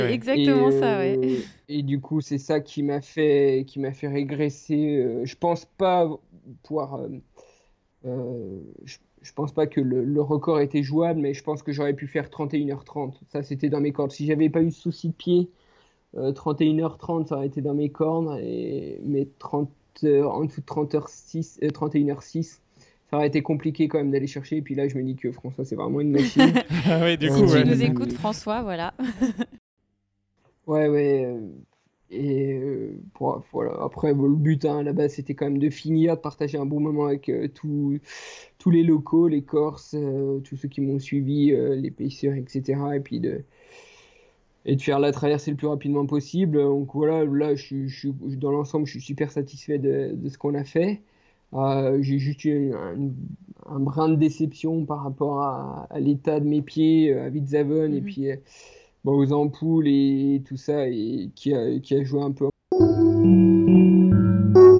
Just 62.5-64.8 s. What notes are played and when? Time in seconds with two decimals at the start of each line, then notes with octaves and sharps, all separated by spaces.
62.72 F#4
62.80 G#2 E4
63.24 F#3
63.68 F#3
64.12 G#2
64.55 F#4